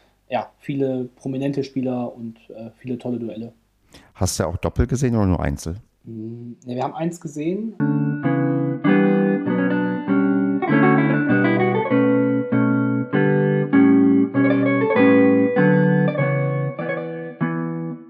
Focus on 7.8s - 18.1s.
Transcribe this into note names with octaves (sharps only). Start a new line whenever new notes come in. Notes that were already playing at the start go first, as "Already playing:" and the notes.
Already playing: D3 A3 C#4 D4
C#3 E3 B3
E3 G3 B3 D4
B2 F#3 B3 D4
C#4
D4
B2 G3 C#4
F#4
D3 A3 C#4 E4
F#4
E4
C#4
D4
B2 G3 B3 D4
E4
F#4
A4
C#5
B2 A3 C#4 B4
B2 A3 C#4
D3 G3 B3
A2 G3 C#4
B2 G3 C#4 C#5
C#5
D5
C#5
A4
C#5
A2 G3 C#4 B4
D3 F#3 B3
D5
C#3 E3 B3 C#5
E3 B3 D5
C#5
D5
E3 B3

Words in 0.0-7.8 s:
ja, viele prominente Spieler und äh, viele tolle Duelle. Hast du auch Doppel gesehen oder nur Einzel? Mm, ja, wir haben eins gesehen.